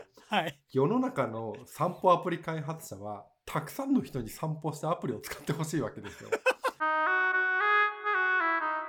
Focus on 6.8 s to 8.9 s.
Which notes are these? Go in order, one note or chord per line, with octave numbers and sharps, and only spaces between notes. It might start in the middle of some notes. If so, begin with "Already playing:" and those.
D#4
F#4
F#4
G#4
G#4
F#4
E4
D#4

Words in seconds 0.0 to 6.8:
はい。世の中の散歩アプリ開発者はたくさんの人に散歩したアプリを使ってほしいわけですよ。